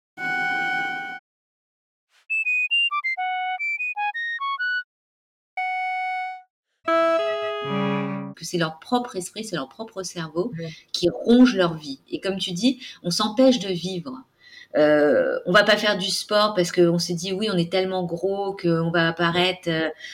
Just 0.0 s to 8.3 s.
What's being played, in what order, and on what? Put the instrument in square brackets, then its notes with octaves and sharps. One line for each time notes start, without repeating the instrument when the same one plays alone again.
[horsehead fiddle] F#5 G5
[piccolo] E7
D#7
F7
D6
C7
F#5
D7
D#7
G#5
A#6
C#6
F#6
[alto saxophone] F#5
[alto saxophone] E4 [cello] E5
[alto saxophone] G#4
[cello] C#3 G3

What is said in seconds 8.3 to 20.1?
que c'est leur propre esprit, c'est leur propre cerveau qui ronge leur vie. Et comme tu dis, on s'empêche de vivre. Euh, on va pas faire du sport parce qu'on s'est dit oui, on est tellement gros qu'on va apparaître euh,